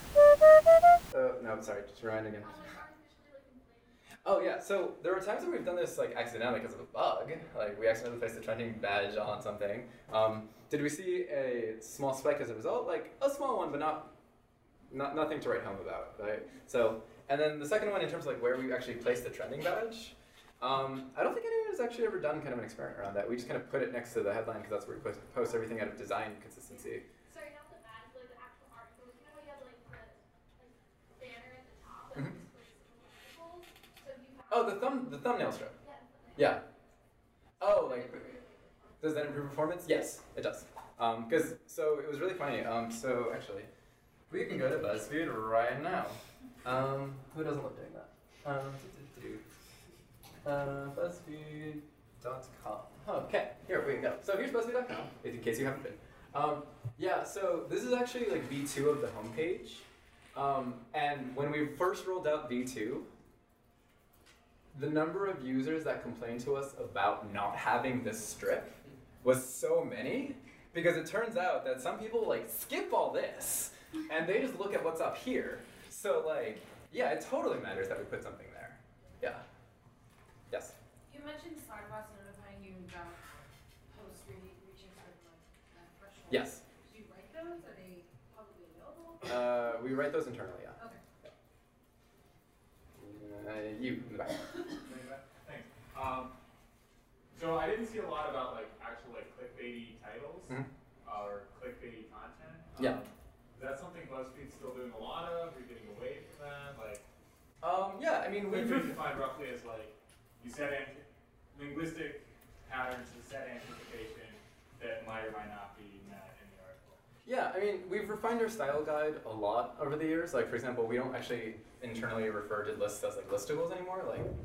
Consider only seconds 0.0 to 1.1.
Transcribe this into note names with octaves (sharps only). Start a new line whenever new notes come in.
D5
D#5
E5
F5